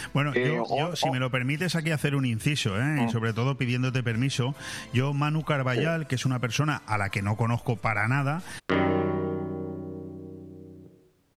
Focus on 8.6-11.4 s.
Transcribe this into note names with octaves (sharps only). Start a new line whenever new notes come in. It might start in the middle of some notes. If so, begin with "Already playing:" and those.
F#2 D#3 G3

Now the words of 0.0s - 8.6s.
Bueno, yo, yo o, si o... me lo permites, aquí hacer un inciso, ¿eh? y sobre todo pidiéndote permiso. Yo, Manu Carballal, que es una persona a la que no conozco para nada,